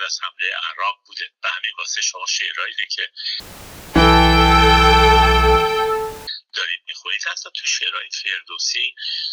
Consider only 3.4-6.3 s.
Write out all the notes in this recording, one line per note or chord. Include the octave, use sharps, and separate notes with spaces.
B1 E3 A4 G5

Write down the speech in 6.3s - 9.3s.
دارید می‌خونید. حتی تو شعرهای فردوسی